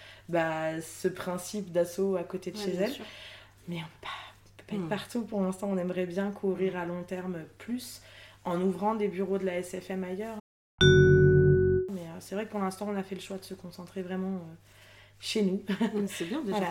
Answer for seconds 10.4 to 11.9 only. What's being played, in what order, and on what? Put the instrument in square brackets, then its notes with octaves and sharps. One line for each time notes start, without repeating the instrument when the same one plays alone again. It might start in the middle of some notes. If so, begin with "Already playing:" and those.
[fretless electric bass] F#1 [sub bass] D3 [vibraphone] F#4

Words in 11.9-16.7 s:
Mais euh, c'est vrai que pour l'instant, on a fait le choix de se concentrer vraiment euh, chez nous. C'est bien déjà.